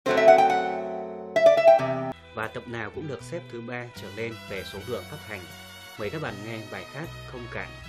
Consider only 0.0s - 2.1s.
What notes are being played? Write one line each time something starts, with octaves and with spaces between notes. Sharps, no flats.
F#2 F#3 A3 C4 C5
E5
F#5
G5
F#5
E5
D5
E5
G5
E2 C3